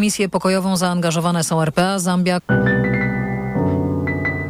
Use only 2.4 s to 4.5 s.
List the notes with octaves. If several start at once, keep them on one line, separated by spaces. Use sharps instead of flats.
C2 B2 G3 B3 F#6
A6
B6
C7
B6
F#2 D3 F#3 B3
B6
B6